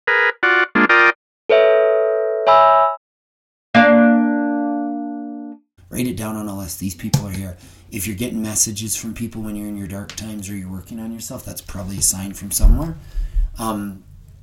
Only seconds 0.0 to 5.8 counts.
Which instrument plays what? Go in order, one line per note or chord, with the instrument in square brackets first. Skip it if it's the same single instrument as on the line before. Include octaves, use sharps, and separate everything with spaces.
[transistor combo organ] G#4 A#4 B4
F4 F#4 D5 F#5
G#3 A#3 D4 F4
F4 A#4 D5 G5 D#6
[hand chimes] A4 B4 C#5 E5
C#5 E5 G#5 B5 E6
[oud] A#3 D4 F5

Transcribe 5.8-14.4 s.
Write it down on a list. These people are here. If you're getting messages from people when you're in your dark times or you're working on yourself, that's probably a sign from somewhere. Um,